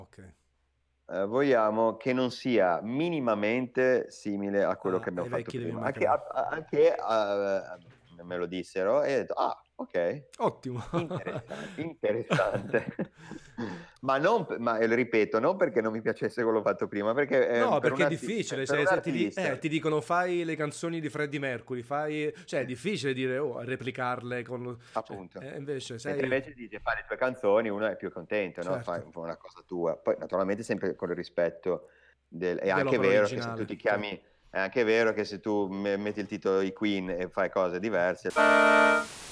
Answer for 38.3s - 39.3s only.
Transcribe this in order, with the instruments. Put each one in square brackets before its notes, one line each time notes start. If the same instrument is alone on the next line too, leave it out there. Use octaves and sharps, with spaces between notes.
[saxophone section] A3 D4 A#4 D#5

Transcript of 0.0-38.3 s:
Ok. Uh, vogliamo che non sia minimamente simile a quello ah, che abbiamo fatto prima. Anche, a, anche uh, me lo dissero e ho detto, ah, Ok. Ottimo. Interessante. interessante. ma, non, ma ripeto, non perché non mi piacesse quello fatto prima, perché... Eh, no, per perché è difficile. Se, se ti, eh, ti, dicono fai le canzoni di Freddie Mercury, fai... Cioè è difficile dire, oh, replicarle con... Cioè, Appunto. Cioè, eh, invece, sei... Mentre invece dici fai le tue canzoni, uno è più contento, certo. no? Fai un po' una cosa tua. Poi naturalmente sempre con il rispetto del... È anche vero che se tu ti chiami... È anche vero che se tu metti il titolo di Queen e fai cose diverse,